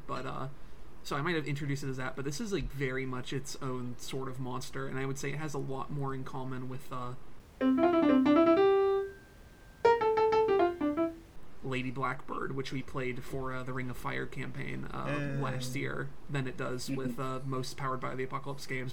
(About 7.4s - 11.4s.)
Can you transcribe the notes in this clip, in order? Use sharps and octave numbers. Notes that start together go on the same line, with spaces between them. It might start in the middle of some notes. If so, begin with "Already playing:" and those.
C4
E4
F4
E4
D4
C4
D4
E4
E4
G4
A#4
A4
A4
A4
G4
F4
D4
E4